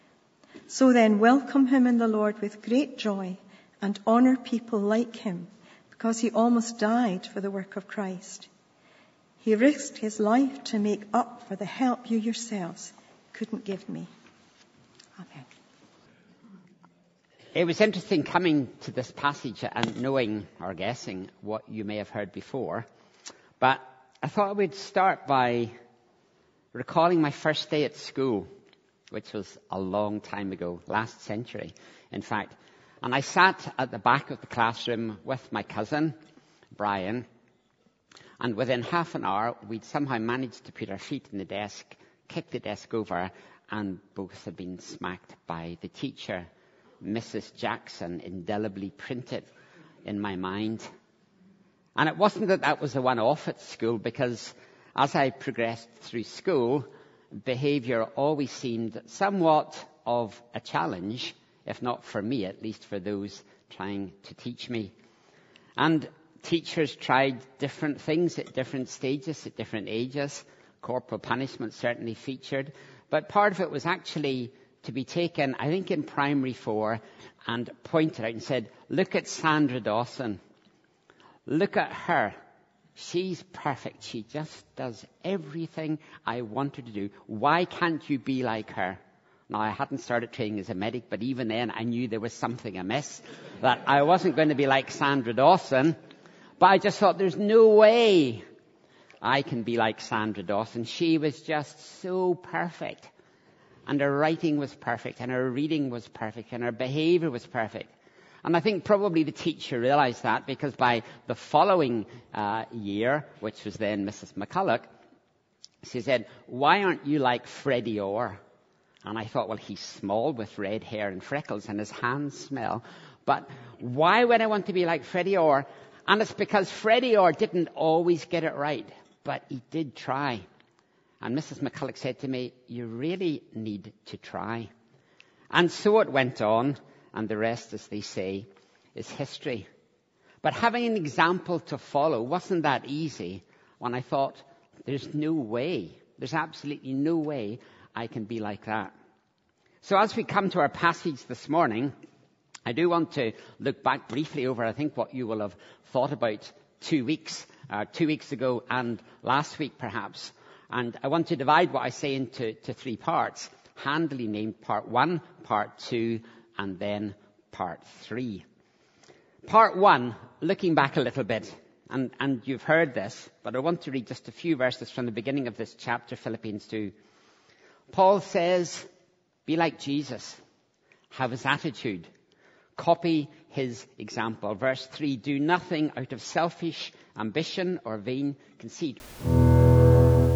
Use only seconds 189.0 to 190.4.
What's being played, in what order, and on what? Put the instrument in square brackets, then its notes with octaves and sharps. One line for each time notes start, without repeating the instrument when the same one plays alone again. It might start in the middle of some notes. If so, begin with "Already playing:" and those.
[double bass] E2 B2